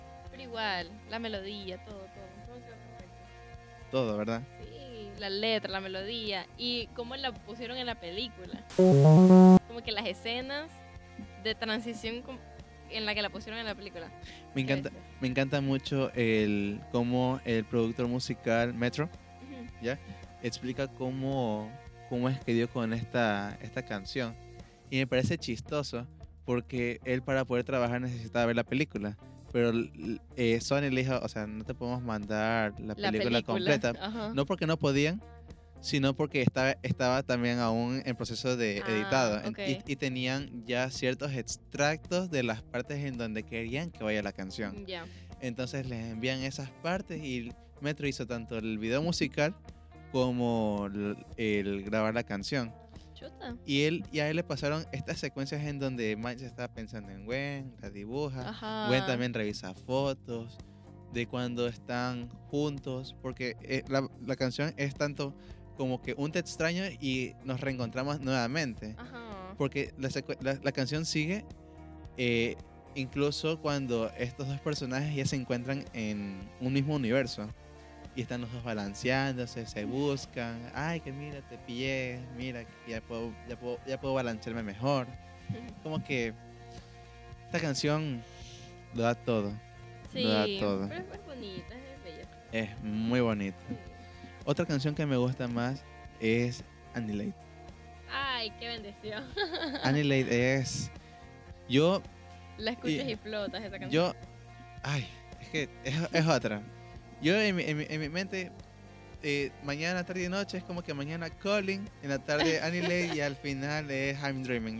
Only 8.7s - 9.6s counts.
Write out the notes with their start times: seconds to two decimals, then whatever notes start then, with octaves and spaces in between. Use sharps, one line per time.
8.78 F#3
8.92 C#3
9.04 D#3
9.17 F#3
9.29 F#3